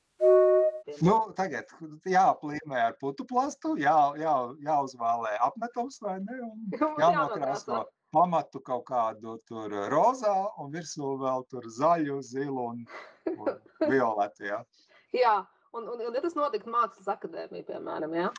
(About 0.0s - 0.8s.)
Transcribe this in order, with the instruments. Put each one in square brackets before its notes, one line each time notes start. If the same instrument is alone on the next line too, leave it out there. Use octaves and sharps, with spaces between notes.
[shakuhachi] F#4 [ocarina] D#5